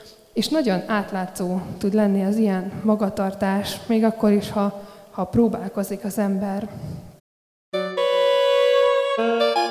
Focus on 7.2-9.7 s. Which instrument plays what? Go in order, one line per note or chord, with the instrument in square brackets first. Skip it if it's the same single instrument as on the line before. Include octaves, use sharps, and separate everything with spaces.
[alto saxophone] F#3 [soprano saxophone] D5
[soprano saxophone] B4 [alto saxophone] C#5
[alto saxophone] A#3
[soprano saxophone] D5
[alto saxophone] F4 [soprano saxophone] G#5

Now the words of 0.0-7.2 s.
és nagyon átlátszó tud lenni az ilyen magatartás, még akkor is, ha, ha próbálkozik az ember.